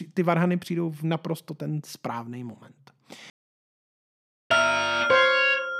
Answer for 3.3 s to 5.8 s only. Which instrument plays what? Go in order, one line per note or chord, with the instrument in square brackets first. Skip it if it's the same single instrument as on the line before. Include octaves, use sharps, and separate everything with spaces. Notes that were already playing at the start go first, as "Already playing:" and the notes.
[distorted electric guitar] D5 A#5 [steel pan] E5 [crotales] F6
[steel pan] C5 [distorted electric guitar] C#5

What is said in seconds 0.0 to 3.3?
ty varhany přijdou v naprosto ten správný moment.